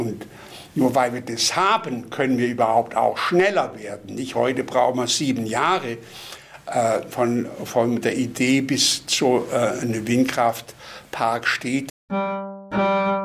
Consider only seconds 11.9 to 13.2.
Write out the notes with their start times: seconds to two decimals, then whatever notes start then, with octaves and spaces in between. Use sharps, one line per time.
12.11 G3
12.71 G3